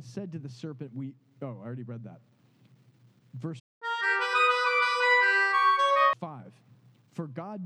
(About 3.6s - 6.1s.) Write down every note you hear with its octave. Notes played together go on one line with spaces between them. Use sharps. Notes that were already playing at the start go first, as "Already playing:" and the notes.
A#4
G4
B4
D#6
B4
D6
B4
B5
G4
C#6
C#5
D#5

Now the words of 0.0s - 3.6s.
said to the serpent, We, oh, I already read that. Verse